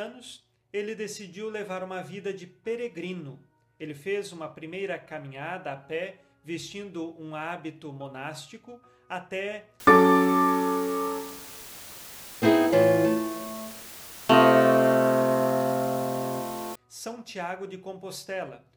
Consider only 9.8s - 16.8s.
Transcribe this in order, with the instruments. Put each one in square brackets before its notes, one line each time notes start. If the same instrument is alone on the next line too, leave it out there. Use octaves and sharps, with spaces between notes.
[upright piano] F#3 C#4 A4 D6 A6
[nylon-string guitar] B3 C4 D#4 E4 G#4
A2 E3 F4 C#5
A3
[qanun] C3 [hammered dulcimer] A3 F4 D#5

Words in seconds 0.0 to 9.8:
anos, ele decidiu levar uma vida de peregrino. Ele fez uma primeira caminhada a pé, vestindo um hábito monástico, até